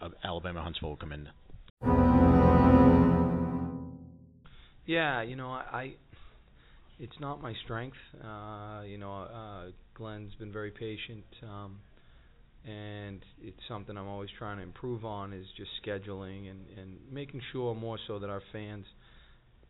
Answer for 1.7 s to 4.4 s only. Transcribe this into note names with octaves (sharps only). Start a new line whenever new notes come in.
F1 B1 E2 F3 B3 C4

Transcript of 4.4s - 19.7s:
Yeah, you know, I it's not my strength. Uh, you know, uh, Glenn's been very patient. Um, and it's something I'm always trying to improve on is just scheduling and, and making sure more so that our fans